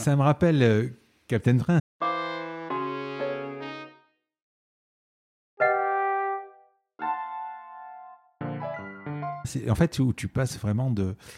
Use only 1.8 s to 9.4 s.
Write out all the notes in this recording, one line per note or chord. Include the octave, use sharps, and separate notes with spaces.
E3 C5 F5 D6
C#3 C#4 F#4 G#4
B3 A4 C#5
D#4
G4 B4 D#5 F#5
F5 F#5 A5 C6
A#2 D3 F3
D5 E5 G#5 B5
G2 F6 B6
D3
F5 C6